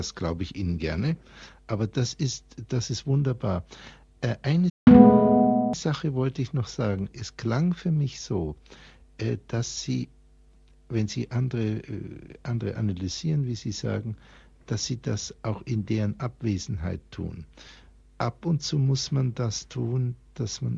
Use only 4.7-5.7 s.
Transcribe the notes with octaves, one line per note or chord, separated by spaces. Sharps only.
G#3 A3 B3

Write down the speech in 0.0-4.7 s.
das glaube ich Ihnen gerne, aber das ist, das ist wunderbar. Äh, eine